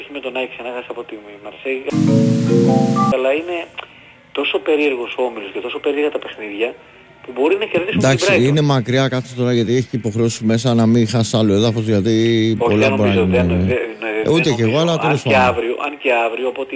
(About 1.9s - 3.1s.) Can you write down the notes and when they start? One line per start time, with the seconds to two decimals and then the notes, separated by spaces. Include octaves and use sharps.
1.91 A#2 D3 F3 A3 C4 D#4
2.07 B2 A#3 B3 A4 C#5
2.47 C#3 G3 C4 F4 A#4
2.64 A3 B3 C5 E5 G5
2.96 G#3 G5 D6